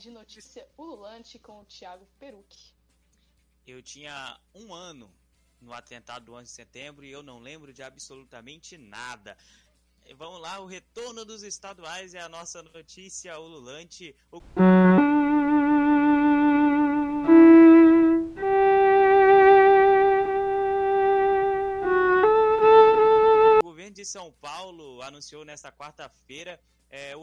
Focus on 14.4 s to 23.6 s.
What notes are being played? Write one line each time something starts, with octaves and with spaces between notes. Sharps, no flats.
F#3
D4
E4
G4
G4
F#4
A4
A4
A4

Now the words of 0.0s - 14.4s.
de notícia ululante com o Thiago Perucci. Eu tinha um ano no atentado do 11 de setembro e eu não lembro de absolutamente nada. Vamos lá, o retorno dos estaduais é a nossa notícia ululante. O